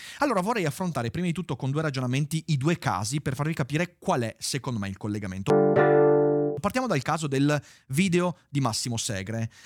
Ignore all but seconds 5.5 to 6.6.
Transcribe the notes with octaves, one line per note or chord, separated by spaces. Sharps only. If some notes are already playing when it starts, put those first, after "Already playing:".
Already playing: D3 G3 D4 F4
D3 G3 D4 F4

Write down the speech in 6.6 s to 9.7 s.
Partiamo dal caso del video di Massimo Segre.